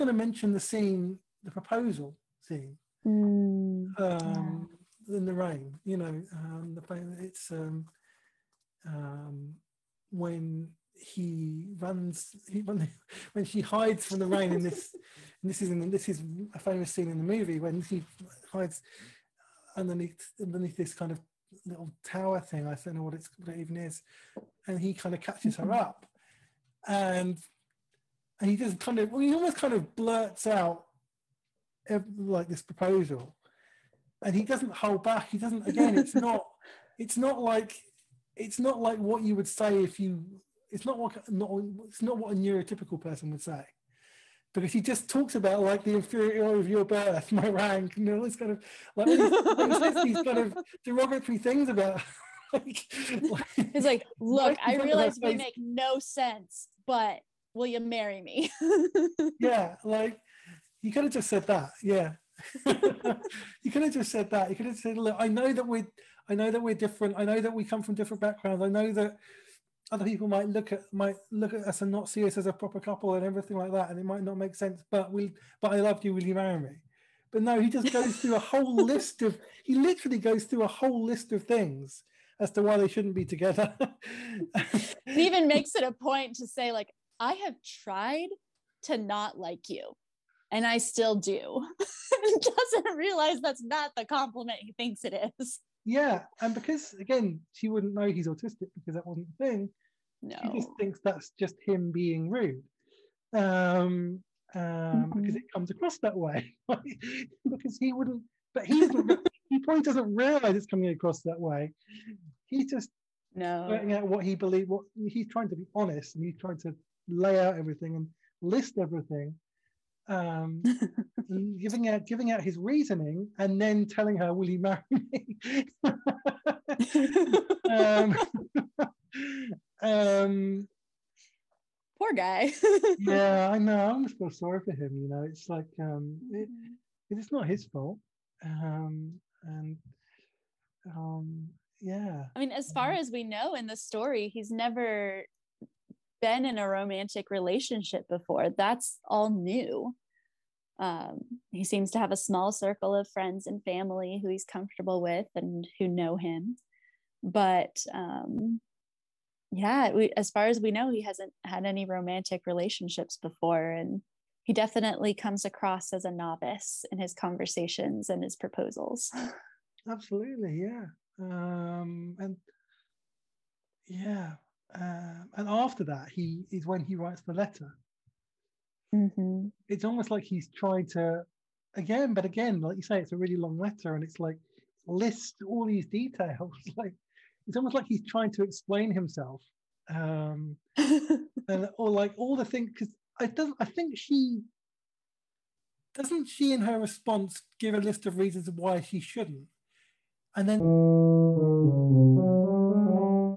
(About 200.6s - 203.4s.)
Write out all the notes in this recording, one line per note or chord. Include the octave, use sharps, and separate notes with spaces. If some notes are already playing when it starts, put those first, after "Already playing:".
Already playing: E3
D#3
C#3
C3
F#3
G3
G#3
F#3
G3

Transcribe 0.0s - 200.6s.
going to mention the scene the proposal scene Mm. Um, in the rain. You know, um, the it's um, um, when he runs he, when, when she hides from the rain in this and this is in, this is a famous scene in the movie when he hides underneath underneath this kind of little tower thing I don't know what it's what it even is and he kind of catches her up and and he just kind of well, he almost kind of blurts out like this proposal and he doesn't hold back he doesn't again it's not it's not like it's not like what you would say if you it's not what not it's not what a neurotypical person would say because he just talks about like the inferiority of your birth my rank and all this kind of like when he, when says these kind of derogatory things about like, like He's like, look, I front of her realize we make no sense, but will you marry me? yeah, like you could have just said that. Yeah. you could have just said that. You could have said, look, I know that we're I know that we're different. I know that we come from different backgrounds. I know that other people might look at might look at us and not see us as a proper couple and everything like that, and it might not make sense. But we but I love you, will you marry me? But no, he just goes through a whole list of he literally goes through a whole list of things as to why they shouldn't be together. he even makes it a point to say, like, I have tried to not like you, and I still do. doesn't realize that's not the compliment he thinks it is. Yeah, and because again, she wouldn't know he's autistic because that wasn't the thing. No. She just thinks that's just him being rude. Um, um, mm-hmm. because it comes across that way. because he wouldn't, but he he probably doesn't realize it's coming across that way. He's just no out what he believes. What he's trying to be honest, and he's trying to lay out everything and list everything, um, giving out giving out his reasoning, and then telling her, "Will you marry me?" um, um, Poor guy. yeah, I know. I almost feel sorry for him. You know, it's like um, it, it's not his fault, um, and um, yeah. I mean, as far as we know in the story, he's never been in a romantic relationship before. That's all new. Um, he seems to have a small circle of friends and family who he's comfortable with and who know him. But um, yeah, we, as far as we know, he hasn't had any romantic relationships before. And he definitely comes across as a novice in his conversations and his proposals. Absolutely, yeah. Um, and yeah, um, and after that, he is when he writes the letter. Mm-hmm. It's almost like he's trying to, again, but again, like you say, it's a really long letter, and it's like list all these details. Like it's almost like he's trying to explain himself, um, and or like all the things because I don't. I think she doesn't she in her response give a list of reasons why she shouldn't and then